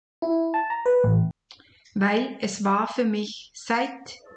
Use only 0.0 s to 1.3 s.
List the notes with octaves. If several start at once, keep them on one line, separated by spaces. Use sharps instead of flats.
E4
A5
A#5
B4
A1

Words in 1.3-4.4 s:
Weil es war für mich seit